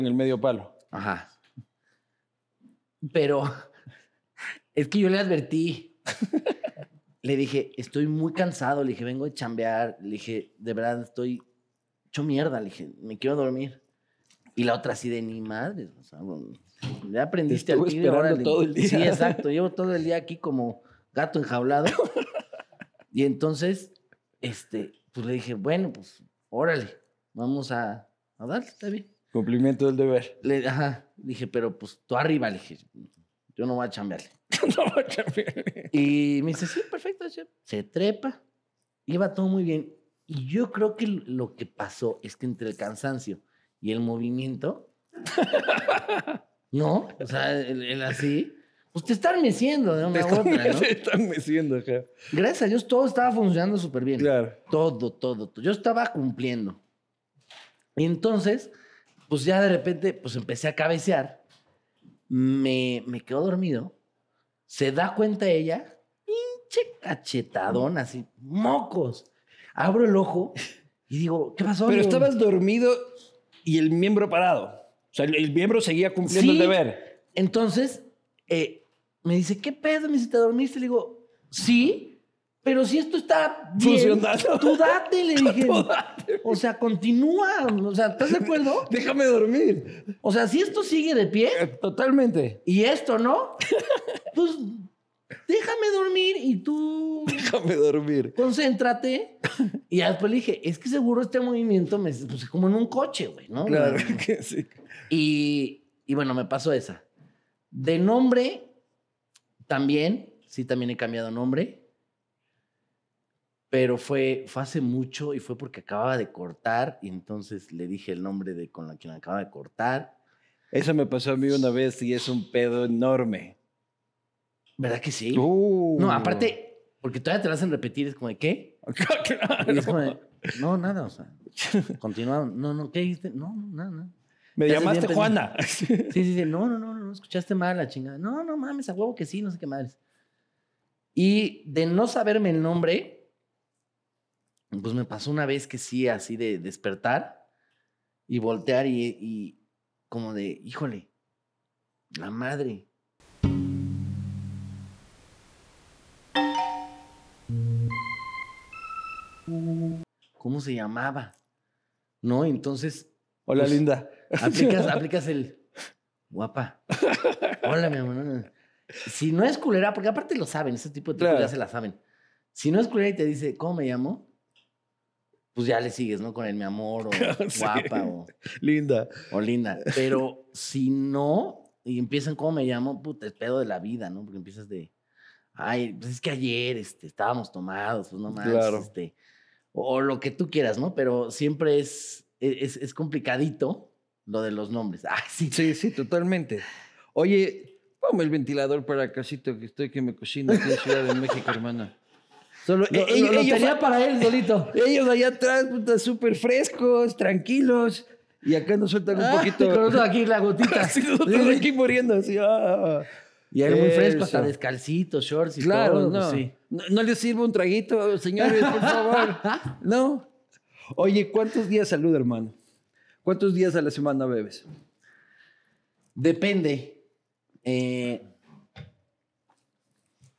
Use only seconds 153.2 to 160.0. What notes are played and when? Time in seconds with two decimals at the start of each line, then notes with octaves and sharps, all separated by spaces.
153.43 G2 C#3 F#3 C#4
156.35 D4 C5 G5
156.55 F#5 A#5
157.49 A#2
157.90 C6
158.73 E6
159.47 E3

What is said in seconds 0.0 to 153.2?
en el medio palo. Ajá. Pero es que yo le advertí. le dije, estoy muy cansado. Le dije, vengo de chambear. Le dije, de verdad, estoy hecho mierda. Le dije, me quiero dormir. Y la otra así de ni madre. O sea, bueno, ya aprendiste Te al tigre, órale. todo el día. Sí, exacto. Llevo todo el día aquí como gato enjaulado. y entonces, este, pues le dije, bueno, pues, órale, vamos a, a darle, está bien. Cumplimiento del deber. Le, ajá, dije, pero pues tú arriba, le dije, yo no voy a chambearle. Y me dice, sí, perfecto, chef. Se trepa, iba todo muy bien. Y yo creo que lo que pasó es que entre el cansancio y el movimiento, no, o sea, el, el así, pues te están meciendo de una u otra, ¿no? Se están meciendo, ajá. Gracias a Dios todo estaba funcionando súper bien. Claro. Todo, todo, todo. Yo estaba cumpliendo. Y entonces, pues ya de repente, pues empecé a cabecear. Me, me quedo dormido. Se da cuenta ella, pinche cachetadón, así, mocos. Abro el ojo y digo, ¿qué pasó? Pero estabas dormido y el miembro parado. O sea, el, el miembro seguía cumpliendo Sí. el deber. Entonces, eh, me dice, ¿qué pedo? Me dice, ¿te dormiste? Le digo, sí, pero si esto está bien, Funcionando. tú date, le dije. Tú date. O sea, continúa. O sea, ¿estás de acuerdo? Déjame dormir. O sea, si esto sigue de pie Eh, Totalmente. y esto no, pues déjame dormir y tú Déjame dormir. concéntrate. Y después le dije, es que seguro este movimiento me pues, como en un coche, güey, ¿no? Claro que sí. Y, y bueno, me pasó esa. De nombre, también, sí, también he cambiado nombre. Pero fue, fue hace mucho y fue porque acababa de cortar y entonces le dije el nombre de con la me acaba de cortar. Eso me pasó a mí una vez y es un pedo enorme. ¿Verdad que sí? Uh. No, aparte, porque todavía te lo hacen repetir, es como de ¿qué? Claro. Y es como de, no, nada, o sea, continuaron. No, no, ¿qué dijiste? No, no, nada, nada. Me llamaste Juana. Sí, sí, sí. No, no, no, no, no, escuchaste mal la chingada. No, no mames, a huevo que sí, no sé qué madres. Y de no saberme el nombre, Pues me pasó una vez que sí, así de despertar y voltear y, y como de, híjole, la madre,